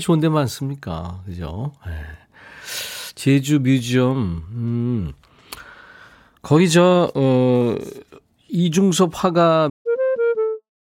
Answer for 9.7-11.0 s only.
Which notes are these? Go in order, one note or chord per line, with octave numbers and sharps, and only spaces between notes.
A#4
C5
A#4
A4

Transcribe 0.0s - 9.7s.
좋은 데 많습니까, 그죠? 네. 제주 뮤지엄, 음 거기 저어 이중섭 화가